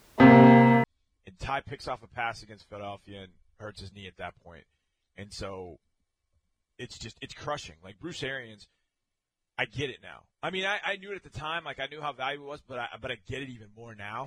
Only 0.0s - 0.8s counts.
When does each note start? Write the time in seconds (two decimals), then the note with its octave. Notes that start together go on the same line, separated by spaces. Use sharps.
0.20 C3 A#3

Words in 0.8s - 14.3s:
and Ty picks off a pass against Philadelphia and hurts his knee at that point, and so it's just it's crushing. Like Bruce Arians. I get it now. I mean, I, I knew it at the time, like I knew how valuable it was, but I but I get it even more now.